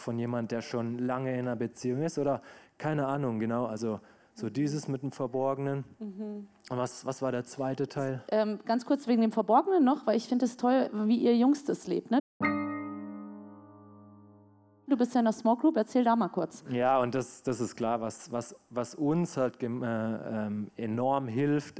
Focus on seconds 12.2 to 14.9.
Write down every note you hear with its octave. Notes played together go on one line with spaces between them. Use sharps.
G#2 D4 D#6 A#6 C7